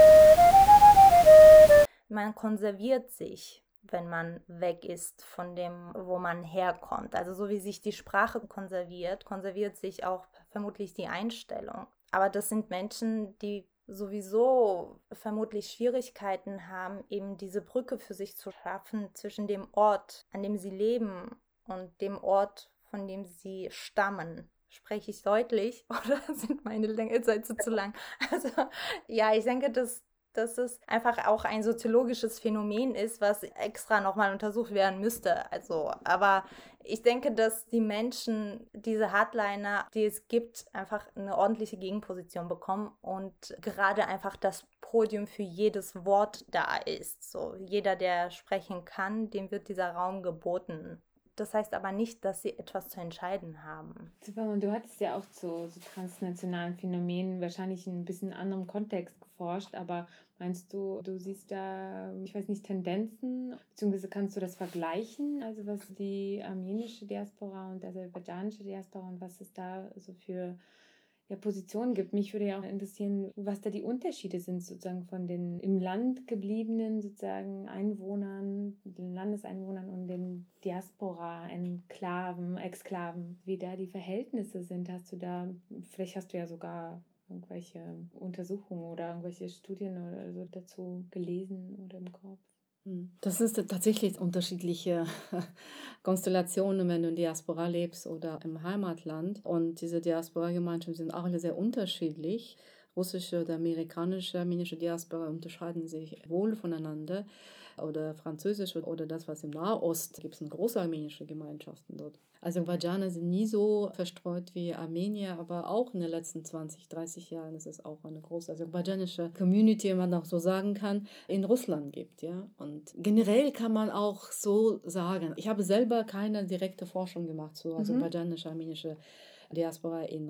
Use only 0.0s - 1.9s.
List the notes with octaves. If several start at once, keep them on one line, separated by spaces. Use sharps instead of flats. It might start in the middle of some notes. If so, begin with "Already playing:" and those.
Already playing: D#5
F5
G5
G#5
G#5
G5
F5
D#5
D5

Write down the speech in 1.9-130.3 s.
man konserviert sich wenn man weg ist von dem, wo man herkommt. Also so wie sich die Sprache konserviert, konserviert sich auch vermutlich die Einstellung. Aber das sind Menschen, die sowieso vermutlich Schwierigkeiten haben, eben diese Brücke für sich zu schaffen zwischen dem Ort, an dem sie leben und dem Ort, von dem sie stammen. Spreche ich deutlich oder sind meine Sätze zu lang? Also ja, ich denke, dass dass es einfach auch ein soziologisches Phänomen ist, was extra nochmal untersucht werden müsste. Also, aber ich denke, dass die Menschen, diese Hardliner, die es gibt, einfach eine ordentliche Gegenposition bekommen und gerade einfach das Podium für jedes Wort da ist. So, jeder, der sprechen kann, dem wird dieser Raum geboten. Das heißt aber nicht, dass sie etwas zu entscheiden haben. Und du hattest ja auch zu so transnationalen Phänomenen wahrscheinlich in ein bisschen anderem Kontext geforscht, aber meinst du, du siehst da, ich weiß nicht, Tendenzen, beziehungsweise kannst du das vergleichen? Also was die armenische Diaspora und aserbaidschanische Diaspora und was es da so für ja, Positionen gibt. Mich würde ja auch interessieren, was da die Unterschiede sind sozusagen von den im Land gebliebenen sozusagen Einwohnern, den Landeseinwohnern und den Diaspora-Enklaven, Exklaven, wie da die Verhältnisse sind. Hast du da, vielleicht hast du ja sogar irgendwelche Untersuchungen oder irgendwelche Studien oder so dazu gelesen oder im Kopf. Hm. Das ist tatsächlich unterschiedliche Konstellationen, wenn du in Diaspora lebst oder im Heimatland. Und diese Diaspora-Gemeinschaften sind auch alle sehr unterschiedlich. Russische oder amerikanische armenische Diaspora unterscheiden sich wohl voneinander oder französische oder das, was im Nahost gibt es große armenische Gemeinschaften dort. Aserbaidschaner sind nie so verstreut wie Armenier, aber auch in den letzten 20, 30 Jahren ist es auch eine große aserbaidschanische Community, wenn man auch so sagen kann, in Russland gibt. Ja? Und generell kann man auch so sagen, ich habe selber keine direkte Forschung gemacht zu mhm. aserbaidschanischer-armenischer Diaspora in